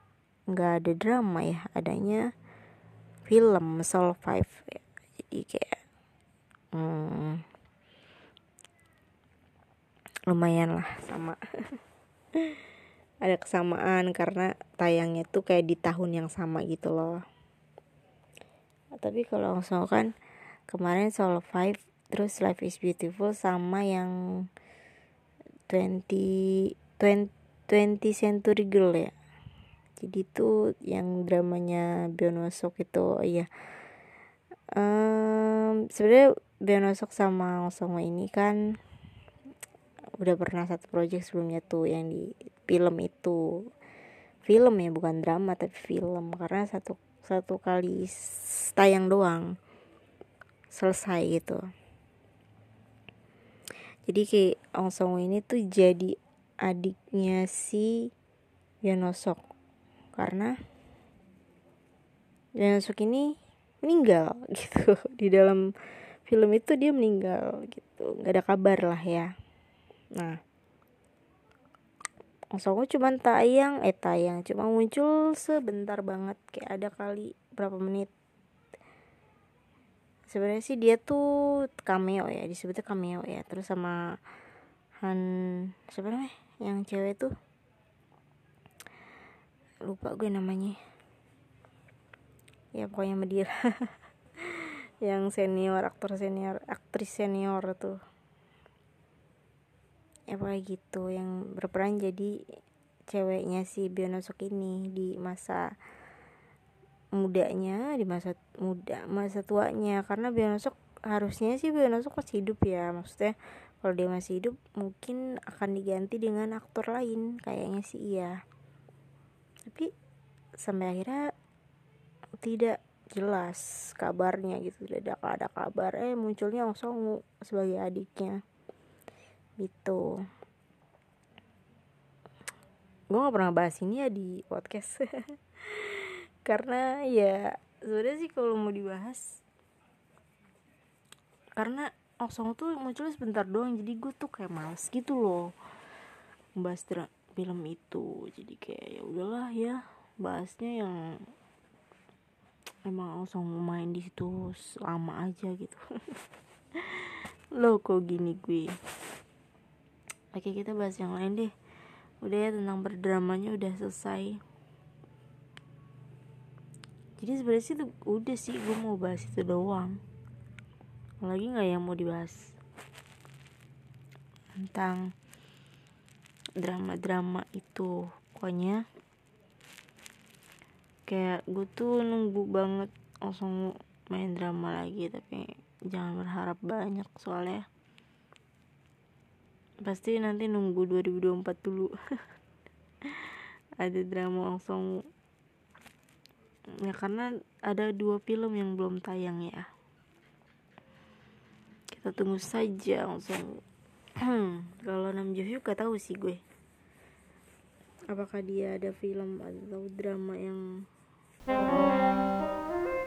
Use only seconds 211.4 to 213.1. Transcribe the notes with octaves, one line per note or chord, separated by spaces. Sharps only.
G#3 C4
G3
F3 C#4
G3
C4
D#4
F4
C5